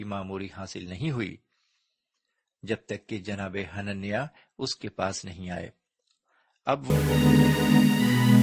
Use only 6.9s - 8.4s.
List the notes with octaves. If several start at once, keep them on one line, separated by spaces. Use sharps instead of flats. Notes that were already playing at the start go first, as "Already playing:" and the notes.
Already playing: D#2 D3 G#3 B3
A#5
B2 G#3 B3 B5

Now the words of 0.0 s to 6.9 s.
معموری حاصل نہیں ہوئی، جب تک کہ جناب ہننیا اس کے پاس نہیں آئے۔ اب